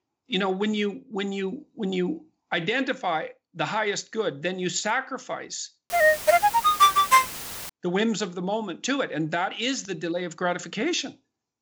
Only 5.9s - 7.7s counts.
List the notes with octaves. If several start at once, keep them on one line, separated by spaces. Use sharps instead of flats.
F5
D#5
D#5
F5
G#5
A#5
D#6
D6
D6
C6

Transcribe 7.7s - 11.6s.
the whims of the moment to it. And that is the delay of gratification.